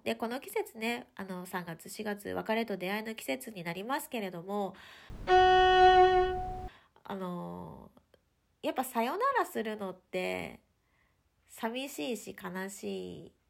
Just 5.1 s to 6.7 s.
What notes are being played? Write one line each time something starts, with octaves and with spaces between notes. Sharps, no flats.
F#4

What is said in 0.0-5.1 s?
で、この季節ね、あの3月4月別れと出会いの季節になりますけれども、